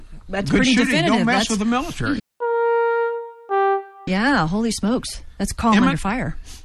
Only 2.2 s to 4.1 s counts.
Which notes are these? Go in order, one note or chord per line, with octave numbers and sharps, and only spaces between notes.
A#4
G4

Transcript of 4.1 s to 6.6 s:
Yeah, holy smokes, that's calm Emmett- under fire.